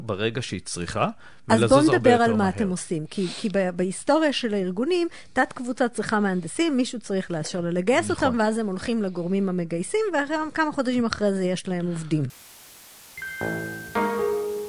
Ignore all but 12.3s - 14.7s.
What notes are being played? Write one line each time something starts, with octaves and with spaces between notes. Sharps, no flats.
G6 C7
A1
G#3 A#3 D#4 A#4 C#6
G#4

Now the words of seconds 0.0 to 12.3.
ברגע שהיא צריכה, אז ולזוז בואו הרבה נדבר יותר על מה מהר. אתם עושים, כי, כי בהיסטוריה של הארגונים, תת-קבוצה צריכה מהנדסים, מישהו צריך לאשר לה לגייס נכון. אותם, ואז הם הולכים לגורמים המגייסים, וכמה חודשים אחרי זה יש להם עובדים.